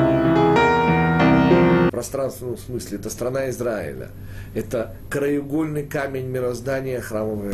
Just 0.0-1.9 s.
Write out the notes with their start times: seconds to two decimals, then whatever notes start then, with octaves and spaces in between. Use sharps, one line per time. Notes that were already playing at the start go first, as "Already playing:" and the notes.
Already playing: C#2 C3 E4
0.25 E3
0.36 G#4
0.56 E2 A#4
0.88 E2
1.19 C2
1.51 F3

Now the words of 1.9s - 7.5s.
пространственном смысле– это страна Израиля. Это краеугольный камень мироздания храмовая